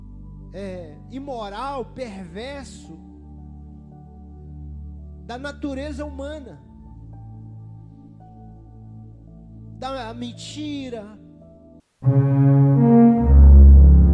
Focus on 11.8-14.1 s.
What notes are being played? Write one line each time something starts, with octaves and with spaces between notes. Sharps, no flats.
C#3
A#3
C#2
F2